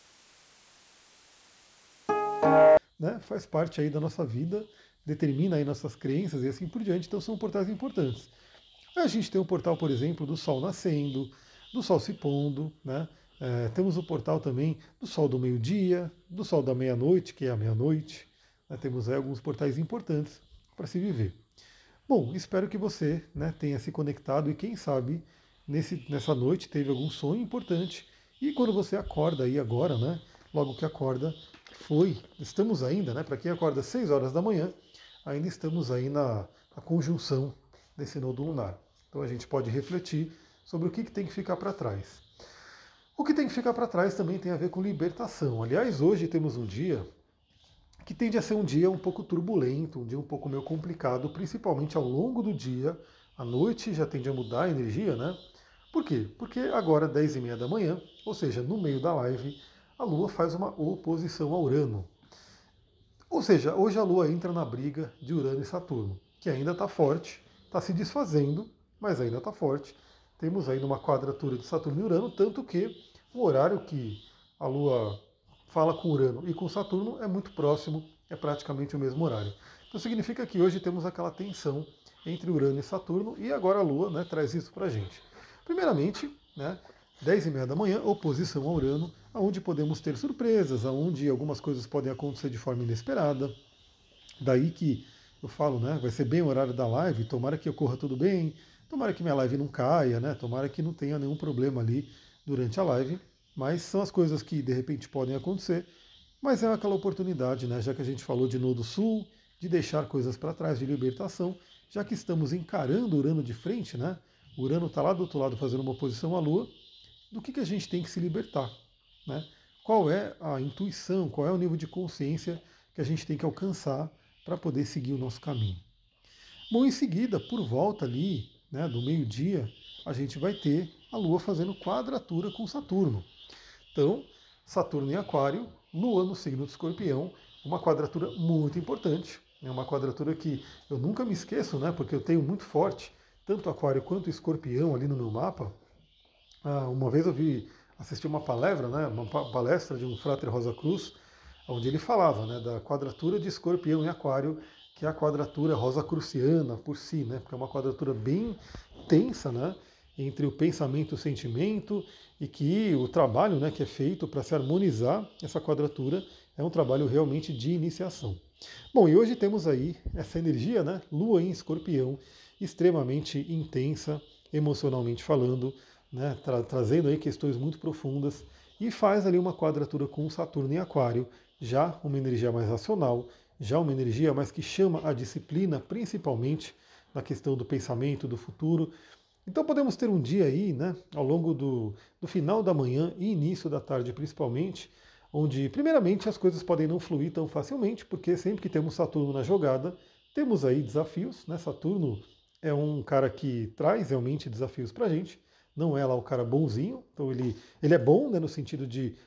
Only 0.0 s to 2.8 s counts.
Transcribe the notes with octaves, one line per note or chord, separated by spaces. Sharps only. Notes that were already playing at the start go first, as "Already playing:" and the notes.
G#4
D#3 C#4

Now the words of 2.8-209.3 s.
né, faz parte aí da nossa vida determina aí nossas crenças e assim por diante, então são portais importantes. A gente tem o portal, por exemplo, do Sol nascendo, do Sol se pondo, né? É, temos o portal também do Sol do meio-dia, do Sol da meia-noite, que é a meia-noite. Né? Temos aí alguns portais importantes para se viver. Bom, espero que você né, tenha se conectado e quem sabe nesse, nessa noite teve algum sonho importante. E quando você acorda aí agora, né? Logo que acorda, foi. Estamos ainda, né? Para quem acorda às 6 horas da manhã, ainda estamos aí na, na conjunção desse nodo lunar. Então a gente pode refletir sobre o que, que tem que ficar para trás. O que tem que ficar para trás também tem a ver com libertação. Aliás, hoje temos um dia que tende a ser um dia um pouco turbulento, um dia um pouco meio complicado, principalmente ao longo do dia. À noite já tende a mudar a energia, né? Por quê? Porque agora, 10 e meia da manhã, ou seja, no meio da live, a Lua faz uma oposição a Urano. Ou seja, hoje a Lua entra na briga de Urano e Saturno, que ainda está forte, está se desfazendo, mas ainda está forte. Temos ainda uma quadratura de Saturno e Urano, tanto que o horário que a Lua fala com Urano e com Saturno é muito próximo, é praticamente o mesmo horário. Então significa que hoje temos aquela tensão entre Urano e Saturno e agora a Lua né, traz isso para a gente. Primeiramente, né, 10 e meia da manhã, oposição a Urano, onde podemos ter surpresas, onde algumas coisas podem acontecer de forma inesperada. Daí que eu falo, né? Vai ser bem o horário da live, tomara que ocorra tudo bem, tomara que minha live não caia, né? Tomara que não tenha nenhum problema ali durante a live. Mas são as coisas que de repente podem acontecer. Mas é aquela oportunidade, né? Já que a gente falou de Nodo Sul, de deixar coisas para trás, de libertação, já que estamos encarando Urano de frente, né? Urano está lá do outro lado fazendo uma oposição à Lua do que, que a gente tem que se libertar. Né? Qual é a intuição, qual é o nível de consciência que a gente tem que alcançar para poder seguir o nosso caminho. Bom, em seguida, por volta ali né, do meio-dia, a gente vai ter a Lua fazendo quadratura com Saturno. Então, Saturno em Aquário, Lua no signo do Escorpião, uma quadratura muito importante, é uma quadratura que eu nunca me esqueço, né? Porque eu tenho muito forte tanto Aquário quanto Escorpião ali no meu mapa. Ah, uma vez eu vi assistir uma palestra, né? Uma palestra de um frater Rosa Cruz, onde ele falava, né? Da quadratura de Escorpião em Aquário, que é a quadratura Rosa Cruciana por si, né? Porque é uma quadratura bem tensa, né? entre o pensamento e o sentimento e que o trabalho né, que é feito para se harmonizar essa quadratura é um trabalho realmente de iniciação. Bom, e hoje temos aí essa energia, né, Lua em Escorpião, extremamente intensa, emocionalmente falando, né, tra trazendo aí questões muito profundas e faz ali uma quadratura com Saturno em Aquário, já uma energia mais racional, já uma energia mais que chama a disciplina, principalmente na questão do pensamento, do futuro, então podemos ter um dia aí, né, ao longo do, do final da manhã e início da tarde principalmente, onde primeiramente as coisas podem não fluir tão facilmente, porque sempre que temos Saturno na jogada, temos aí desafios, né? Saturno é um cara que traz realmente desafios para a gente, não é lá o cara bonzinho, então ele, ele é bom né, no sentido de